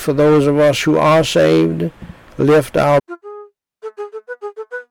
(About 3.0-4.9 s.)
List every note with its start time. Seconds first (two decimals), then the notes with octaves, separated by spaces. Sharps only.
3.08 F4
3.23 G#4
3.82 A4
3.97 G#4
4.12 A4
4.27 B4
4.41 G#4
4.57 A4
4.71 B4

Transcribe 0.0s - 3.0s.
for those of us who are saved. Lift our